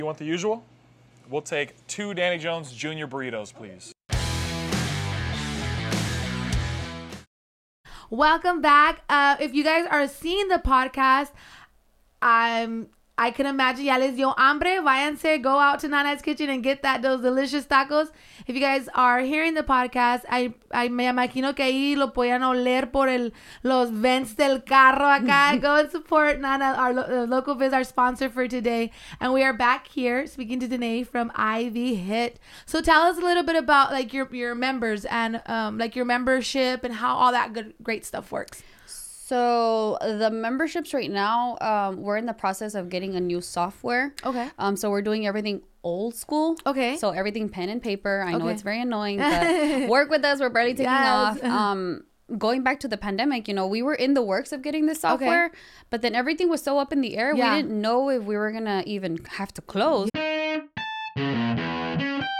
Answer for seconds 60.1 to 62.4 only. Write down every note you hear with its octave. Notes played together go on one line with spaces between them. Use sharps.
D#4
A5
C#3
A#2
E2
C#4
G5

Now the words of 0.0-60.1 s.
you want the usual? We'll take two Danny Jones Junior burritos, please. Welcome back. Uh, if you guys are seeing the podcast, I'm I can imagine ya les dio hambre. Váyanse, go out to Nana's Kitchen and get that those delicious tacos. If you guys are hearing the podcast, I, I me imagino que ahí lo puedan oler por el, los vents del carro acá. go and support Nana, our lo, uh, local biz, our sponsor for today. And we are back here speaking to Danae from IV HIIT. So tell us a little bit about like your your members and um, like your membership and how all that good great stuff works. So the memberships right now, um, we're in the process of getting a new software. Okay. Um, so we're doing everything old school. Okay. So everything pen and paper. I know it's very annoying, but work with us. We're barely taking yes. off. Um, going back to the pandemic, you know, we were in the works of getting this software, okay. but then everything was so up in the air. Yeah. We didn't know if we were gonna even have to close.